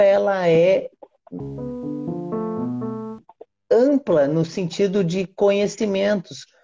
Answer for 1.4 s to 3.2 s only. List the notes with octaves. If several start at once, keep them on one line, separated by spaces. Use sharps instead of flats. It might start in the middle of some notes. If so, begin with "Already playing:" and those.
Already playing: C#2
B3
D3
F3
A3
B2
A3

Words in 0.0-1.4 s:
ela é